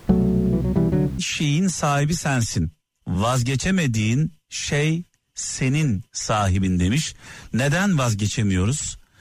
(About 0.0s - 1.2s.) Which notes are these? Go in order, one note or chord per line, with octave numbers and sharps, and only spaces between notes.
C2 B2 F#3 A3
E3
F#3
C2 B2 E3 G3
D3 F#3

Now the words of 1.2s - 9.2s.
şeyin sahibi sensin. Vazgeçemediğin şey senin sahibin demiş. Neden vazgeçemiyoruz?